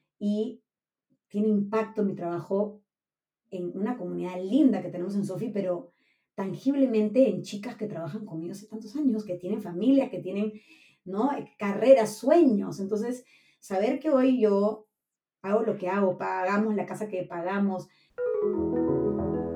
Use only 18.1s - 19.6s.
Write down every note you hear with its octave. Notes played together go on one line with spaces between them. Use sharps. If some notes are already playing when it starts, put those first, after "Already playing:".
B4
A4
G#4
G#3 F#4
E4
E2
B3 E4
C#3 F#4
G#3
E2
B3 D#4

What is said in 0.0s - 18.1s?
y tiene impacto mi trabajo en una comunidad linda que tenemos en Sofi, pero tangiblemente en chicas que trabajan conmigo hace tantos años, que tienen familias, que tienen ¿no? carreras, sueños. Entonces, saber que hoy yo hago lo que hago, pagamos la casa que pagamos,